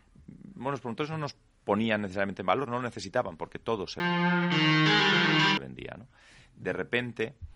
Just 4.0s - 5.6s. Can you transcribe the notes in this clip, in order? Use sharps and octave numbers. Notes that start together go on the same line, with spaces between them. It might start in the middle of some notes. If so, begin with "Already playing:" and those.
Already playing: F3
D#3
G#3
G3
F3
D#3
G3